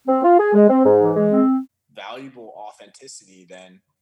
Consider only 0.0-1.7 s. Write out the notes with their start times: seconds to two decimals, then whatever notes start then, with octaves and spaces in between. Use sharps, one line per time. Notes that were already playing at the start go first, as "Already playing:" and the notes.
0.08 C4
0.24 F4
0.39 G#4
0.54 G#3
0.69 C4
0.85 G#2
1.01 E3
1.16 G#3
1.31 C4